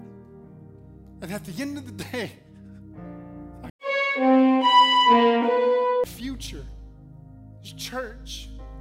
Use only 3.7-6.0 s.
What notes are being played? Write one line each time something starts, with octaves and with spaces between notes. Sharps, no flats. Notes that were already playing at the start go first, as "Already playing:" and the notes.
C#5
C4
B5
A#3
B4